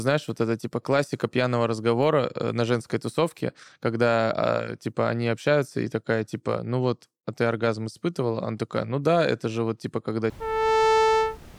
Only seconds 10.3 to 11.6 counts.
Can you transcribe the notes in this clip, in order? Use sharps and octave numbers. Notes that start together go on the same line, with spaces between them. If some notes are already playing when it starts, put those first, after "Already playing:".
A4